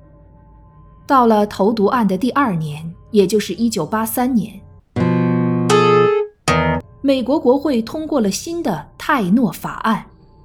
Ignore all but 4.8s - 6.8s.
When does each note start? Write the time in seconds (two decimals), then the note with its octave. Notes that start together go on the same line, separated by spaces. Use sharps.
4.96 B2 F3
5.70 G#4 A4
6.48 E2 D#3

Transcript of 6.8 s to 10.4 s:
美国国会通过了新的泰诺法案。